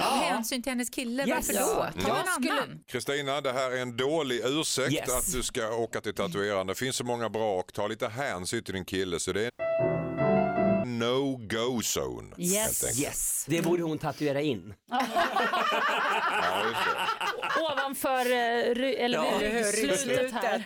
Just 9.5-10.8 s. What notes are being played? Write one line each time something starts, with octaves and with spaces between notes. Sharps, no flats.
E5
E1 E2 C3 E3
D2 D3 G3 E5
F5
A#1 A2 E3 G3 E5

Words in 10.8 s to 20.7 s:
no-go zone. Yes. Yes, det borde hon tatuera in. Ja. Ovanför eh, eller Ja, ryggslutet här.